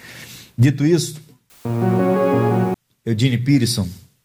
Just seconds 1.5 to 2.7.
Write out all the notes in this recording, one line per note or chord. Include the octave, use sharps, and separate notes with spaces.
A#2
F#3
C#4
G#4
A#2
F#3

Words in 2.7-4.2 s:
Eugene Peterson